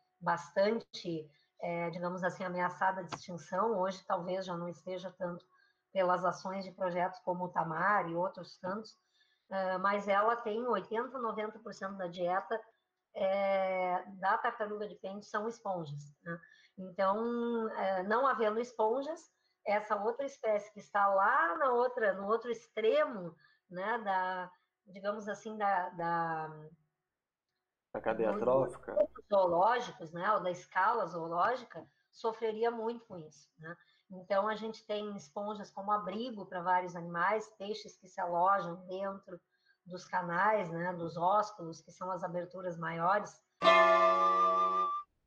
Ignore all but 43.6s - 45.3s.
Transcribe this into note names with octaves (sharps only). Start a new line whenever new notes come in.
F#2 F4 E5 D6